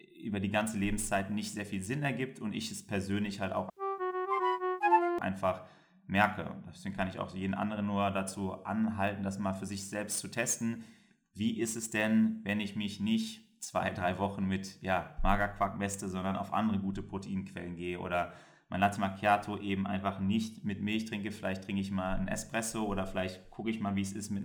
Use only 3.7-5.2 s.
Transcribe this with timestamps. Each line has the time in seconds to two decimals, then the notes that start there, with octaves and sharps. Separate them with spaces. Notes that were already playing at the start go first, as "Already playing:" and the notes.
3.79 G4
4.00 F#4
4.13 F#4
4.27 G4 C6
4.40 F#4 B5
4.60 F#4
4.81 F4 G#5
4.91 A5
5.01 F5